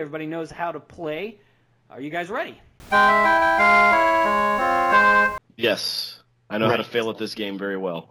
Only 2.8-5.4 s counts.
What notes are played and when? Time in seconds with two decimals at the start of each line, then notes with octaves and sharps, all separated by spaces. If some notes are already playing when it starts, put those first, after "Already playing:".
2.92 G#3 G5
3.08 E5
3.24 E4 G5
3.41 G5
3.58 G#3 F5
3.92 E4 C#5
4.24 G#3
4.57 C4 F4
4.91 G#3 C5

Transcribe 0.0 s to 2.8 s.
Everybody knows how to play. Are you guys ready?